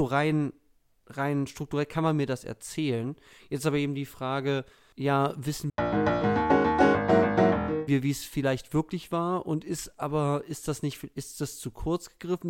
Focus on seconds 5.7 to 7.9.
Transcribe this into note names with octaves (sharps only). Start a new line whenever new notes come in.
A#1
G#2 D#3
A#1
G#2 D#3
D#2
D#3 G#3 C#4 F#4
D#2
D#3 G#3 C#4 F#4
G#1
G#2 F#3 A#3 E4
G#1
G#2 F#3 A#3 E4
E1
D#3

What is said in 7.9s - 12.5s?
wir, wie es vielleicht wirklich war und ist aber, ist das nicht, ist das zu kurz gegriffen?